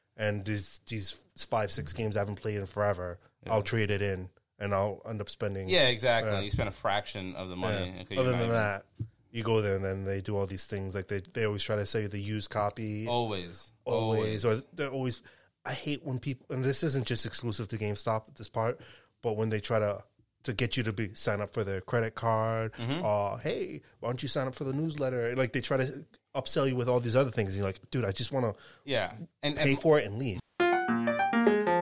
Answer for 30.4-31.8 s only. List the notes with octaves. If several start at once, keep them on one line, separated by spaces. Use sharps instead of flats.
F4
F#5
A#2
D5
G5
A#3
G#3
F3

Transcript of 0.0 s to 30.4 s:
and these these five six games I haven't played in forever. I'll trade it in, and I'll end up spending. Yeah, exactly. Yeah. You spend a fraction of the Yeah. money. Okay, Other than even- that, you go there and then they do all these things. Like they they always try to sell you the used copy. always, always, or they're always. I hate when people, and this isn't just exclusive to GameStop at this part, but when they try to to get you to be sign up for their credit card, Mm-hmm. uh, hey, why don't you sign up for the newsletter? Like they try to upsell you with all these other things, and you're like, dude, I just want to Yeah, and pay and for it and leave.